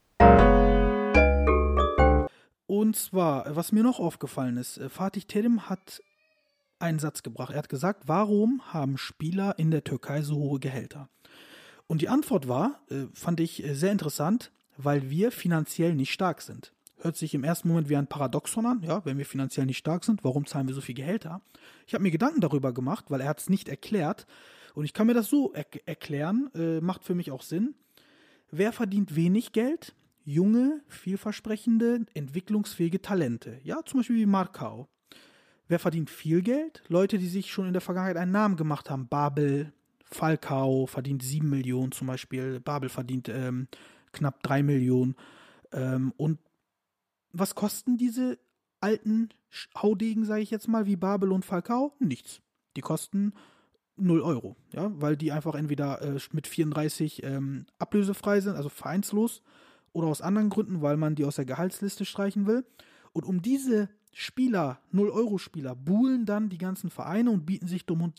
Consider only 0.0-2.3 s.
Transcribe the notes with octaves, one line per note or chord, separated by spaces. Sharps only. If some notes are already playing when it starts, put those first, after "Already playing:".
C#2 F#2 A#2 G#3 F5 A#5
F#1 G#3 B3 C#5
C#2 D4 B4 D#5 D7
F#4 G4 A4
G#4 D5 D#6
C#2 D3 G4 C5 G5